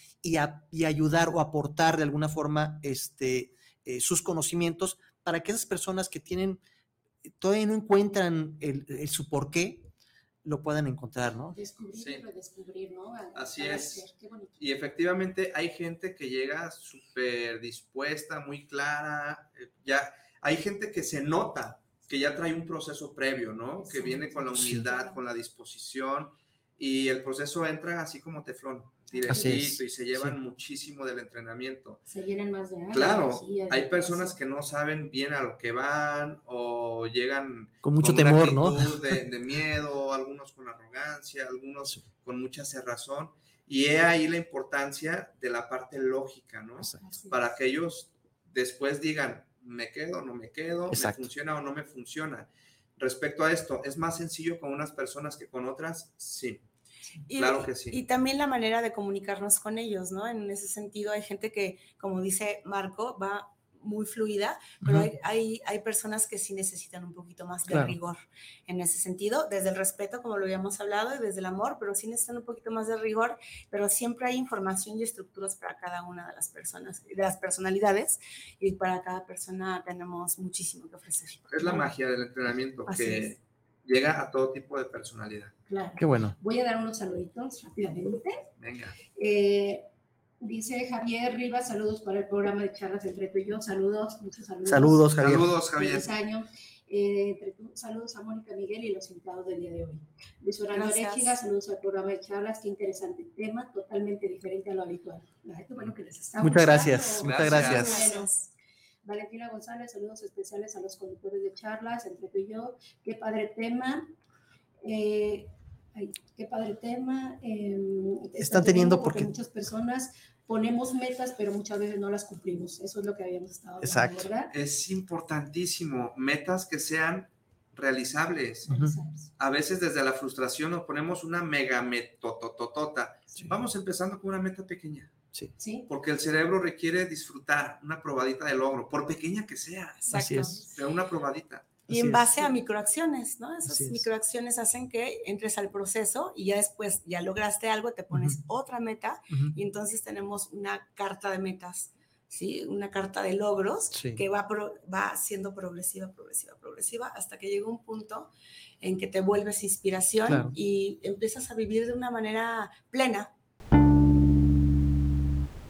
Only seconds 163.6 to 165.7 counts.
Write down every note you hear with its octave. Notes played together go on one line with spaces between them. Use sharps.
C#2 D4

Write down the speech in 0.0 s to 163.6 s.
y, a- y ayudar o aportar de alguna forma este, eh, sus conocimientos para que esas personas que tienen, todavía no encuentran el, el su por qué, lo puedan encontrar, ¿no? Descubrir Sí. y redescubrir, ¿no? A- Así a es. hacer. Qué bonito. Y efectivamente hay gente que llega súper dispuesta, muy clara, eh, ya hay gente que se nota que ya trae un proceso previo, ¿no? Que viene con la Sí. humildad, con la disposición y el proceso entra así como teflón, directito y se llevan muchísimo del entrenamiento. Se llenan más de años. Claro, hay personas que no saben bien a lo que van o llegan con mucho temor, ¿no? De, de miedo, algunos con arrogancia, algunos con mucha cerrazón. Y he ahí la importancia de la parte lógica, ¿no? Para que ellos después digan, me quedo, no me quedo, me funciona o no me funciona. Respecto a esto, ¿es más sencillo con unas personas que con otras? Sí. Claro que sí. Y también la manera de comunicarnos con ellos, ¿no? En ese sentido, hay gente que, como dice Marco, va muy fluida, pero hay, hay, personas que sí necesitan un poquito más de rigor en ese sentido, desde el respeto, como lo habíamos hablado, y desde el amor, pero sí necesitan un poquito más de rigor, pero siempre hay información y estructuras para cada una de las personas, de las personalidades, y para cada persona tenemos muchísimo que ofrecer. Es la magia del entrenamiento, que llega a todo tipo de personalidad. Claro. Qué bueno. Voy a dar unos saluditos rápidamente. Venga. Eh, Dice Javier Rivas, saludos para el programa de charlas entre tú y yo. Saludos, muchos saludos. Saludos, Javier. Saludos, Javier. Año. Eh, saludos a Mónica Miguel y los invitados del día de hoy. Luis Orlando Arechiga, saludos al programa de charlas. Qué interesante tema, totalmente diferente a lo habitual. Bueno, que les está muchas gracias, muchas gracias. Valentina González, saludos especiales a los conductores de charlas entre tú y yo. Qué padre tema. Eh, Ay, qué padre tema. Em, están teniendo porque, porque, muchas personas ponemos metas, pero muchas veces no las cumplimos. Eso es lo que habíamos estado hablando, Exacto. ¿verdad? Es importantísimo, metas que sean realizables. A veces desde la frustración nos ponemos una mega metototota. Vamos empezando con una meta pequeña. Sí. sí. Porque el cerebro requiere disfrutar una probadita de logro, por pequeña que sea. Así es. Pero una probadita. Y en base a microacciones, ¿no? Esas microacciones hacen que entres al proceso y ya después, ya lograste algo, te pones otra meta y entonces tenemos una carta de metas, ¿sí? Una carta de logros que va, va siendo progresiva, progresiva, progresiva, hasta que llega un punto en que te vuelves inspiración y empiezas a vivir de una manera plena,